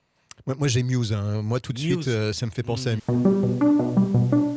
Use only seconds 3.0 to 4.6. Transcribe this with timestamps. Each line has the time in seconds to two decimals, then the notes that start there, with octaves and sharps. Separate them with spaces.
3.08 B2
3.25 G3
3.43 B2
3.61 D4
3.79 B2
3.97 G3
4.14 B2
4.32 D4